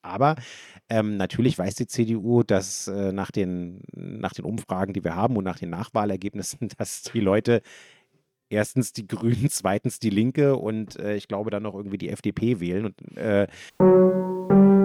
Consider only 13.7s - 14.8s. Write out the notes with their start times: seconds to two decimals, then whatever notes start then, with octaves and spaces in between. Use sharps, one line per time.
13.80 F#3
14.50 G3